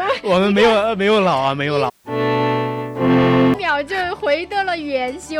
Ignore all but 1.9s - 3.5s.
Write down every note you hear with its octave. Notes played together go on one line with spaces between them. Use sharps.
B2 A3 D4
C3 F3 A3 C4